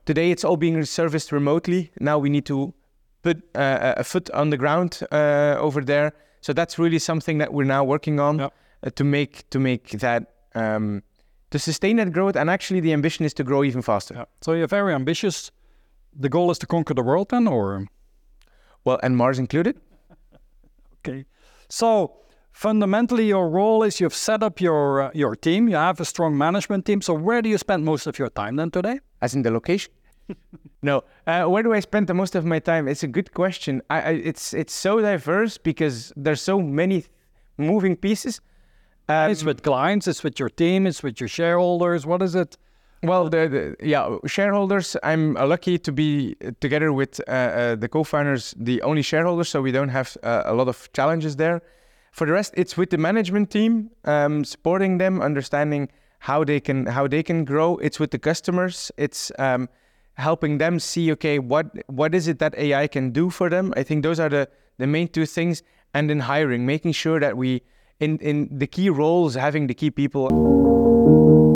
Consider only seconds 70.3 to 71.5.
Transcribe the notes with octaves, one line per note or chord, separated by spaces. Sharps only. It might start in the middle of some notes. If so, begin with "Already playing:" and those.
Already playing: D#2 A#3
C#4
A#3
A#3
D#3
D#3